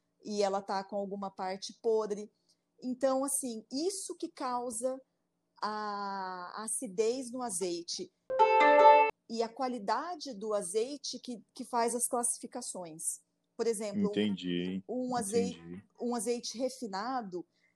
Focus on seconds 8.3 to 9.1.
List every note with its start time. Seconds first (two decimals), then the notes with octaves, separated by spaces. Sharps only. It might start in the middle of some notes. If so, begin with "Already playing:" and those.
Already playing: C5
8.39 A4
8.60 D4
8.79 A4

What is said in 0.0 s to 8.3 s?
e ela tá com alguma parte podre. Então, assim, isso que causa a acidez no azeite